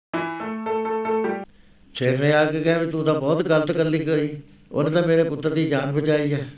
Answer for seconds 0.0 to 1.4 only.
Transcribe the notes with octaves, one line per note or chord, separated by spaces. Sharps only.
E3 E4
A3 A4
A3 A4
A3 A4
A3 A4
G3 G4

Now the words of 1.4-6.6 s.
ਸੇਠ ਨੇ ਆ ਕੇ ਕਿਹਾ ਵੀ ਤੂੰ ਤਾਂ ਬਹੁਤ ਗਲਤ ਗੱਲ ਕਰੀ ਉਹਨੇ ਤਾਂ ਮੇਰੇ ਪੁੱਤਰ ਦੀ ਜਾਨ ਬਚਾਈ ਹੈ